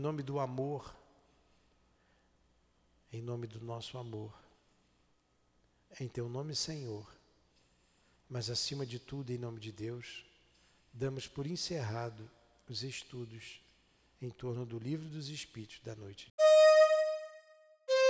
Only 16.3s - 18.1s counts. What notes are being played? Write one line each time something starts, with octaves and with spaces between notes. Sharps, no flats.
D#5
C5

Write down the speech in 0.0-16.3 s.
nome do amor, em nome do nosso amor, em teu nome, Senhor, mas acima de tudo, em nome de Deus, damos por encerrado os estudos em torno do livro dos Espíritos da noite